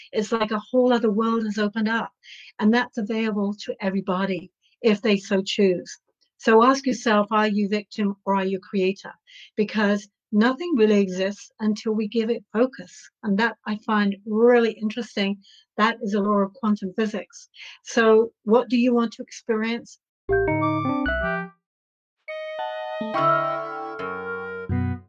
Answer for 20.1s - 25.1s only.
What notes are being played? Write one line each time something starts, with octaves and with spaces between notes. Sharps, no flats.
A1 G4 F5 G6
A2 D3 D#4 C#7
D6
C4 D4
B1 E5 F#6
F3 G4
D#5 C#7
F#5 A5
A3
D3 E4 G5 C#6 F6
F#2 A#4
F#2 B2 B3